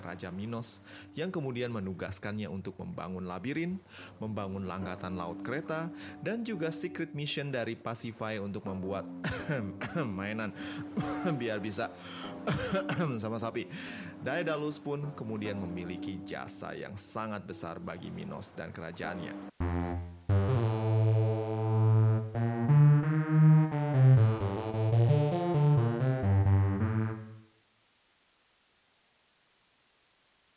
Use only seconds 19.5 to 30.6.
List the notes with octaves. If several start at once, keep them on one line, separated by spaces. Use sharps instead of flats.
F2
G2
C3
A#2
A2
A#2
D3
D#3
D3
C3
A2
G2
A2
A2
A#2
D3
F3
D3
A#2
C3
G2
G2
A2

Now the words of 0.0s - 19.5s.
Raja Minos yang kemudian menugaskannya untuk membangun labirin, membangun langkatan laut kereta, dan juga secret mission dari Pasify untuk membuat mainan biar bisa sama sapi. Daedalus pun kemudian memiliki jasa yang sangat besar bagi Minos dan kerajaannya